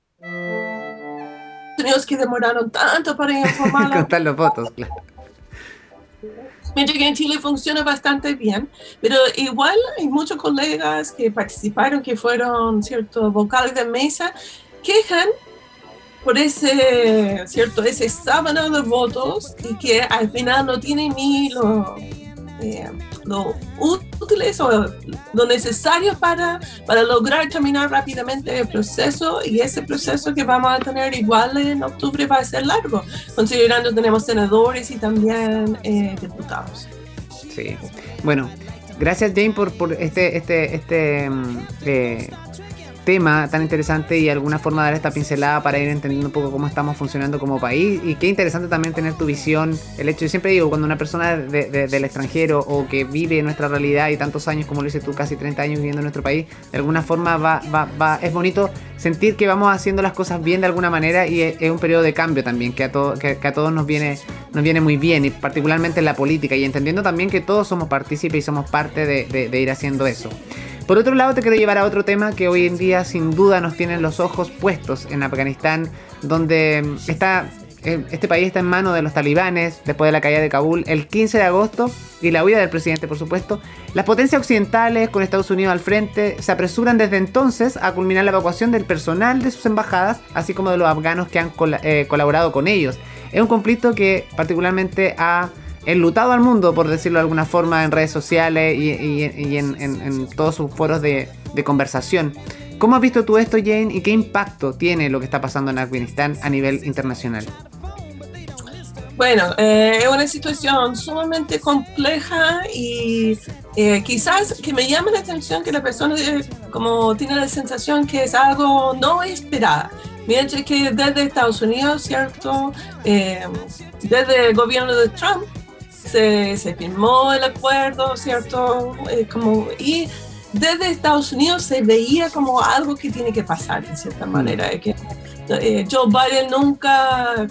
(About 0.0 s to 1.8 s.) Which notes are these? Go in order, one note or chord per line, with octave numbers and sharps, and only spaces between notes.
F3 E5
A3
D3
D3
A5
G5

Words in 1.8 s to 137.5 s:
Unidos que demoraron tanto para informar. Contar los votos, claro mientras que en Chile funciona bastante bien, pero igual hay muchos colegas que participaron, que fueron ciertos vocales de mesa, quejan por ese, cierto, ese sábado de votos y que al final no tienen ni lo, eh, lo útiles o lo necesario para, para lograr terminar rápidamente el proceso y ese proceso que vamos a tener igual en octubre va a ser largo, considerando tenemos senadores y también eh, diputados. Sí, bueno, gracias Jane por, por este, este, este mm, eh, tema tan interesante y alguna forma dar esta pincelada para ir entendiendo un poco cómo estamos funcionando como país y qué interesante también tener tu visión, el hecho, yo siempre digo, cuando una persona del extranjero o que vive nuestra realidad y tantos años como lo dices tú, casi 30 años viviendo en nuestro país, de alguna forma va, va, va, es bonito sentir que vamos haciendo las cosas bien de alguna manera y es, un periodo de cambio también, que a, todo, que, a todos nos viene, nos viene muy bien y particularmente en la política y entendiendo también que todos somos partícipes y somos parte de ir haciendo eso. Por otro lado, te quiero llevar a otro tema que hoy en día sin duda nos tienen los ojos puestos en Afganistán, donde mm, está eh, este país está en manos de los talibanes después de la caída de Kabul el 15 de agosto y la huida del presidente, por supuesto. Las potencias occidentales, con Estados Unidos al frente, se apresuran desde entonces a culminar la evacuación del personal de sus embajadas, así como de los afganos que han eh, colaborado con ellos. Es un conflicto que particularmente ha enlutado al mundo, por decirlo de alguna forma, en redes sociales y, en, todos sus foros de, conversación. ¿Cómo has visto tú esto, Jane, y qué impacto tiene lo que está pasando en Afganistán a nivel internacional? Bueno, eh, es una situación sumamente compleja y eh, quizás que me llame la atención que la persona eh, como tiene la sensación que es algo no esperada. Mientras que desde Estados Unidos, ¿cierto? desde el gobierno de Trump, se, firmó el acuerdo, ¿cierto? Eh, como, y desde Estados Unidos se veía como algo que tiene que pasar, de cierta mm. manera. Que, eh, Joe Biden nunca